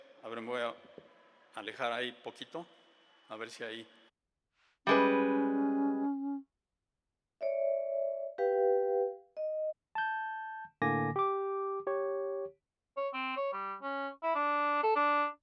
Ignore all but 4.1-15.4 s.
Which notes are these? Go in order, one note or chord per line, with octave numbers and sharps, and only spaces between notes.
G3 G#3 C#4 B4
C#5 D5 E5
G4 B4 F5 G5
D#5
A5 G6
A2 D3 A#3 G#5 D6 A#6
G4 D6
G4 C#5
C#5
C4
C#5
G3
C#4
E4
D4
A4
D4